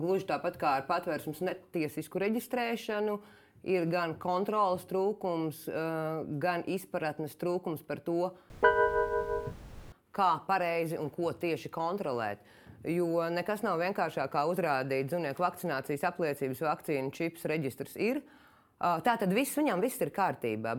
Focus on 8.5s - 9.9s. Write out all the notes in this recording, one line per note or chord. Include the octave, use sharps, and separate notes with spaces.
G#4 A#4 D#5 B5 F#6 G6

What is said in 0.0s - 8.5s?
gluži tāpat kā ar patvērsmes netiesisku reģistrēšanu, uh, ir gan kontrolas trūkums, eh, gan izpratnes trūkums par to,